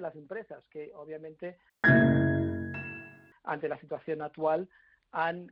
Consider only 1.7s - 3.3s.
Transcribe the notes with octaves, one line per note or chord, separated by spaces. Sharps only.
F#1 E4 G#6
E7